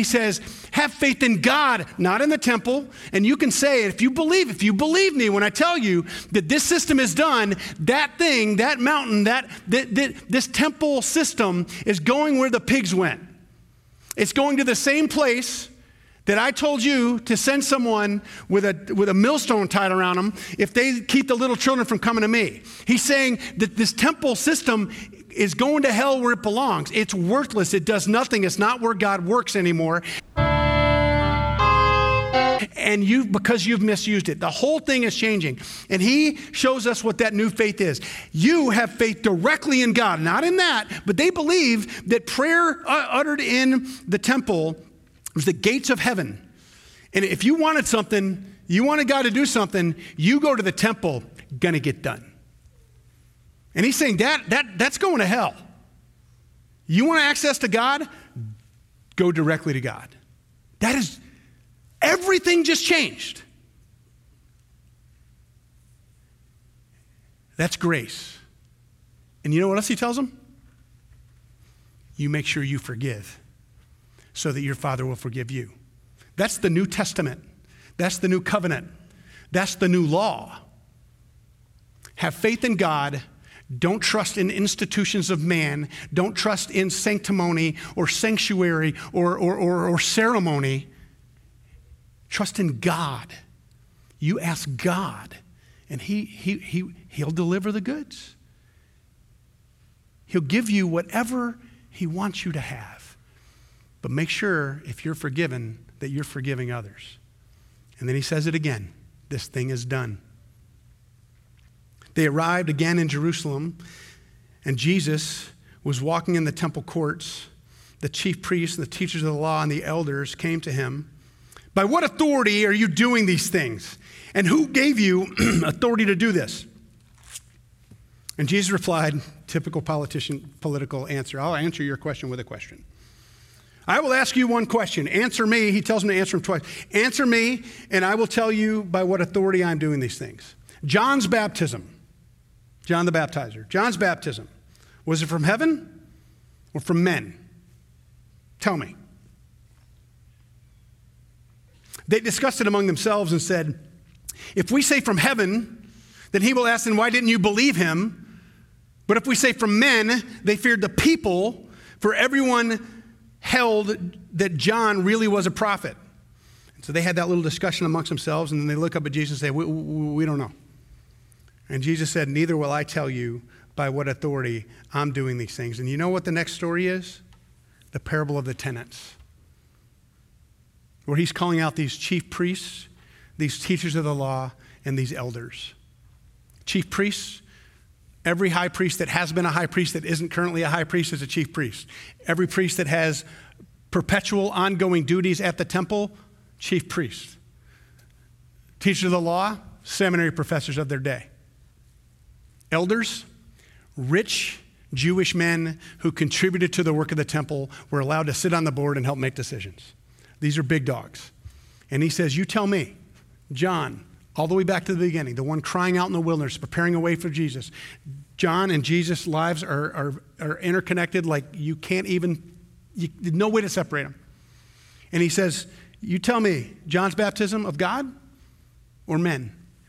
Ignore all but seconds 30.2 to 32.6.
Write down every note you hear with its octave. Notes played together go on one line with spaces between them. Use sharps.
C#2 A2 D3 D4 E4
G3
G#4 C5
C4 F#4 C5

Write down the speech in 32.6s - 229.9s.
And you, because you've misused it, the whole thing is changing. And he shows us what that new faith is. You have faith directly in God, not in that, but they believe that prayer uh, uttered in the temple was the gates of heaven. And if you wanted something, you wanted God to do something, you go to the temple, gonna get done. And he's saying that, that that's going to hell. You want access to God? Go directly to God. That is, everything just changed. That's grace. And you know what else he tells them? You make sure you forgive so that your Father will forgive you. That's the New Testament. That's the new covenant. That's the new law. Have faith in God don't trust in institutions of man. Don't trust in sanctimony or sanctuary or, or, or, or ceremony. Trust in God. You ask God, and he, he, he, He'll deliver the goods. He'll give you whatever He wants you to have. But make sure, if you're forgiven, that you're forgiving others. And then He says it again this thing is done. They arrived again in Jerusalem, and Jesus was walking in the temple courts. The chief priests, the teachers of the law, and the elders came to him. By what authority are you doing these things? And who gave you authority to do this? And Jesus replied, typical politician, political answer. I'll answer your question with a question. I will ask you one question. Answer me. He tells me to answer him twice. Answer me, and I will tell you by what authority I'm doing these things. John's baptism. John the Baptizer. John's baptism, was it from heaven or from men? Tell me. They discussed it among themselves and said, If we say from heaven, then he will ask, Then why didn't you believe him? But if we say from men, they feared the people, for everyone held that John really was a prophet. And so they had that little discussion amongst themselves, and then they look up at Jesus and say, We, we, we don't know. And Jesus said, Neither will I tell you by what authority I'm doing these things. And you know what the next story is? The parable of the tenants, where he's calling out these chief priests, these teachers of the law, and these elders. Chief priests, every high priest that has been a high priest that isn't currently a high priest is a chief priest. Every priest that has perpetual ongoing duties at the temple, chief priest. Teachers of the law, seminary professors of their day. Elders, rich Jewish men who contributed to the work of the temple, were allowed to sit on the board and help make decisions. These are big dogs. And he says, You tell me, John, all the way back to the beginning, the one crying out in the wilderness, preparing a way for Jesus. John and Jesus' lives are, are, are interconnected like you can't even, you, no way to separate them. And he says, You tell me, John's baptism of God or men?